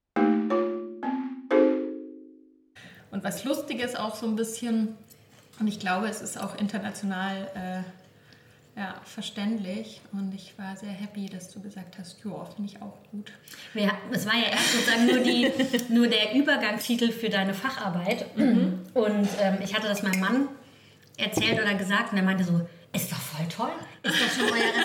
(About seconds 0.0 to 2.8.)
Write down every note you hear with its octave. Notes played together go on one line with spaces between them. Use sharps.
A3 A#3 D#4 G4
F4 C#5
B3 C4
C4 D#4 F#4 G#4 A4 C5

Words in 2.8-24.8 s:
und was Lustiges auch so ein bisschen. Und ich glaube, es ist auch international äh, ja, verständlich. Und ich war sehr happy, dass du gesagt hast, ja, finde ich auch gut. Ja, es war ja erst sozusagen nur, die, nur der Übergangstitel für deine Facharbeit. Mhm. Und ähm, ich hatte das meinem Mann erzählt oder gesagt und er meinte so, ist doch voll toll, ist doch schon euer